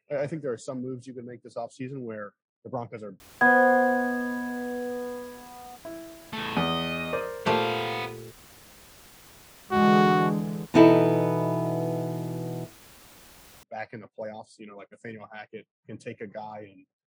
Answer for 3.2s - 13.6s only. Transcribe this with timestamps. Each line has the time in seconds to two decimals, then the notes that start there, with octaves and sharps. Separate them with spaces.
3.41 B3 C5 D#5 G#6
5.85 E4
6.33 E2 A3
6.57 E2 D#5
7.13 A#4 C5 D5
7.46 A#2 A3 B3 G4 C5 F5
9.72 D3 E3 G#3 F#4
10.74 B2 E3 B3 D#4 E4 A4